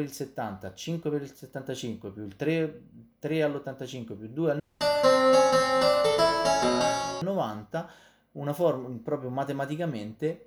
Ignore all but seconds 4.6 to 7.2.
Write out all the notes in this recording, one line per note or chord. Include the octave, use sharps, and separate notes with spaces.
D4
C4
C#4
C4
D4
A4
E4
C#4
B2
C#4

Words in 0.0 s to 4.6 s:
il 70, 5 per il 75 più il 3, 3 all'85 più 2 al